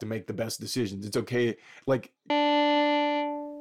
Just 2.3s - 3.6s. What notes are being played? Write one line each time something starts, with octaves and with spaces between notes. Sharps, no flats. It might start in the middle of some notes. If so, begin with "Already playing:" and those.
Already playing: D4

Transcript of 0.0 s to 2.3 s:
to make the best decisions. It's okay. Like